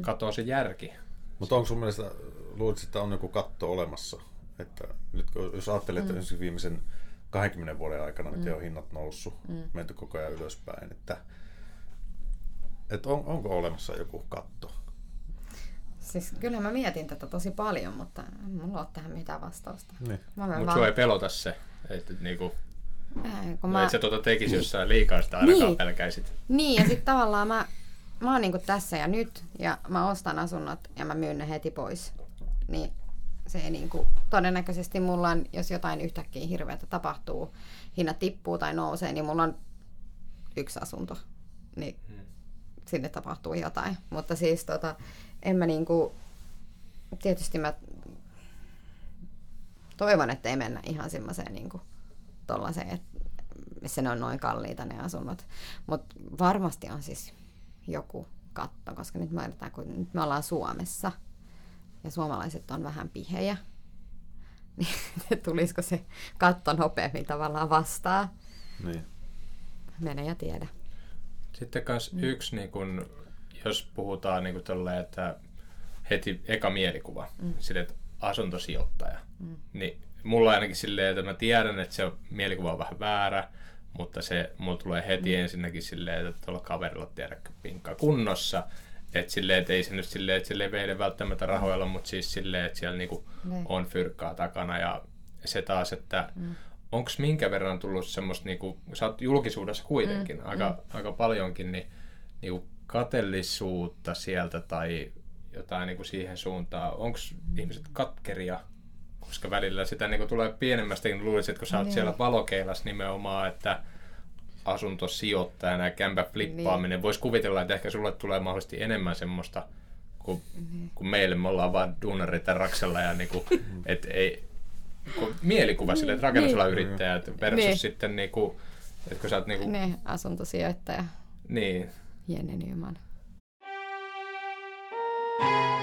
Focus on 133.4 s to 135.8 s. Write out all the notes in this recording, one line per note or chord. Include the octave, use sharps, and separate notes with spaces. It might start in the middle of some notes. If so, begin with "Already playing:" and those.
G4
A#4
C3 G#4 B5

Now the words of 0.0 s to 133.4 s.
katoaa se järki. Mutta onko sun mielestä, luulisit, että on joku katto olemassa? Että nyt jos ajattelee, että mm. viimeisen 20 vuoden aikana mm. on hinnat noussut, mm. menty koko ajan ylöspäin, että, että on, onko olemassa joku katto? Siis kyllä mä mietin tätä tosi paljon, mutta en mulla ole tähän mitään vastausta. Niin. Mutta vaan... sua ei pelota se, että niinku, ei, kun mä... et sä tuota tekisi jossain liikaa sitä ainakaan niin. pelkäisit. Niin, ja sitten tavallaan mä mä oon niinku tässä ja nyt, ja mä ostan asunnot ja mä myyn ne heti pois. Niin se ei niinku, todennäköisesti mulla on, jos jotain yhtäkkiä hirveätä tapahtuu, hinnat tippuu tai nousee, niin mulla on yksi asunto. Niin hmm. sinne tapahtuu jotain. Mutta siis tota, en mä niinku, tietysti mä toivon, että ei mennä ihan semmoiseen niinku, tollaiseen, että missä ne on noin kalliita ne asunnot. Mutta varmasti on siis joku katto, koska nyt me, yritetään, kun nyt me ollaan Suomessa ja suomalaiset on vähän pihejä, niin tulisiko se katto nopeammin tavallaan vastaan. Niin. Mene ja tiedä. Sitten kans mm. yksi, niin kun, jos puhutaan niin tolleen, että heti eka mielikuva, mm. sille, että asuntosijoittaja, mm. niin mulla ainakin silleen, että mä tiedän, että se mielikuva on vähän väärä, mutta se mulla tulee heti mm. ensinnäkin silleen, että tuolla kaverilla tiedäkö pinkka kunnossa, että silleen, että ei se nyt silleen, että se leveille välttämättä rahoilla, mutta siis silleen, että siellä niinku ne. on fyrkkaa takana ja se taas, että mm. onko minkä verran tullut semmoista, niinku, sä oot julkisuudessa kuitenkin mm. aika, mm. aika paljonkin, niin niinku katellisuutta sieltä tai jotain niinku siihen suuntaan, onko ihmiset katkeria koska välillä sitä niin tulee pienemmästäkin, luulisin, että kun sä oot niin. siellä valokeilas nimenomaan, että asuntosijoittajana ja kämpä flippaaminen, niin. voisi kuvitella, että ehkä sulle tulee mahdollisesti enemmän semmoista kuin, niin. kuin meille, me ollaan vaan duunareita raksella ja niin kuin, et ei, kun mielikuva sille, että rakennusalan niin. yrittäjät versus niin. sitten niin kuin, että kun sä oot niin kuin, ne, asuntosijoittaja. Niin. Jenny Nyman.